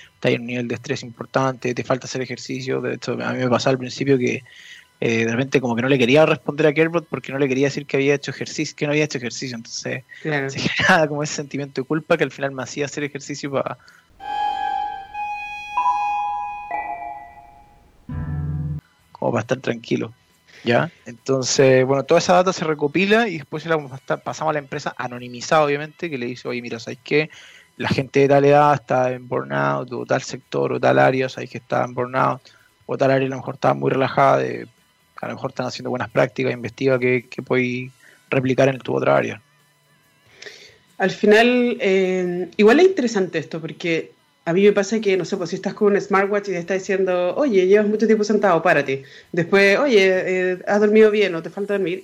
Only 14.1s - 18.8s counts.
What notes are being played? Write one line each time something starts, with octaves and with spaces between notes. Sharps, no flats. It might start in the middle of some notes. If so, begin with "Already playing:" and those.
G5 G#5
G#5
B5
F5 G#5
E2 D3 B3